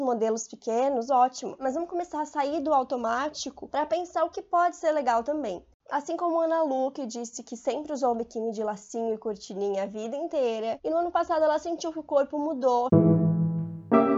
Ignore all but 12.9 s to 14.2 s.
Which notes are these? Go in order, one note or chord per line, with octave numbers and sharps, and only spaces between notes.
G#2 E3
A#3 C#4 G4 E5 D6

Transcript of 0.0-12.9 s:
modelos pequenos, ótimo, mas vamos começar a sair do automático para pensar o que pode ser legal também. Assim como Ana Lu, que disse que sempre usou biquíni de lacinho e cortininha a vida inteira, e no ano passado ela sentiu que o corpo mudou,